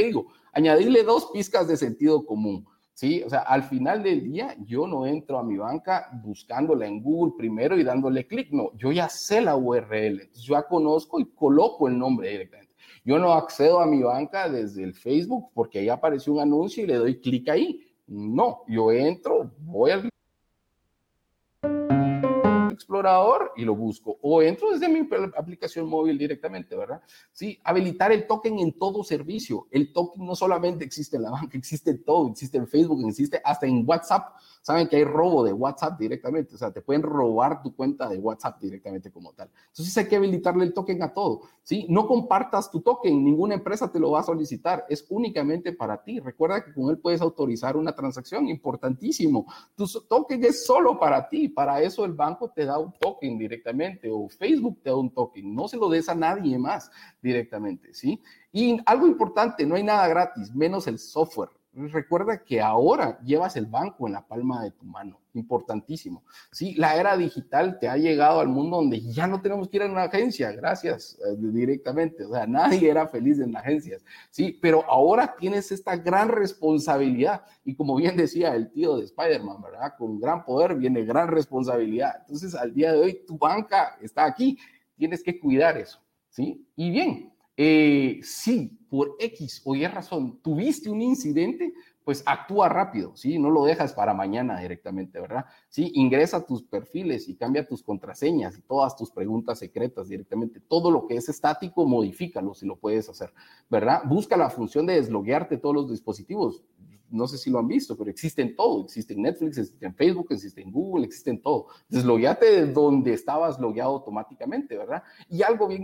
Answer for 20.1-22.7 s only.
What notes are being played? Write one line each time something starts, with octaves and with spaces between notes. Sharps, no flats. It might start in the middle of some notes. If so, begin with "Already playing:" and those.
D4
C#3
C4
G#3